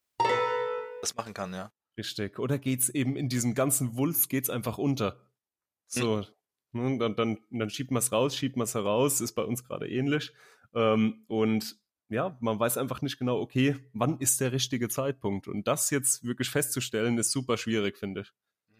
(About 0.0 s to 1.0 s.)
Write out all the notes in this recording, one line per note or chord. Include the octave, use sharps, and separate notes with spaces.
A4 B4 A#5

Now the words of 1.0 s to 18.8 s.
es machen kann, ja. Richtig. Oder geht's eben in diesem ganzen Wulst geht's einfach unter. So, hm. dann, dann, dann schiebt man es raus, schiebt man es heraus, ist bei uns gerade ähnlich. Ähm, und ja, man weiß einfach nicht genau, okay, wann ist der richtige Zeitpunkt? Und das jetzt wirklich festzustellen, ist super schwierig, finde ich.